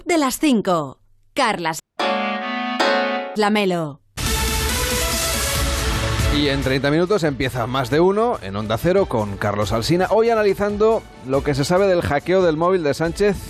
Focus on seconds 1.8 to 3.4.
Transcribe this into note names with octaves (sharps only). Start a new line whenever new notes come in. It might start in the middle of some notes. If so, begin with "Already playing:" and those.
G#3 A#3 C#4 F#4 A4 D5
A3 B3
G#3 A3 B3 C#4 F#4 A4 C5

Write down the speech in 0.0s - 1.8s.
de las 5. Carlas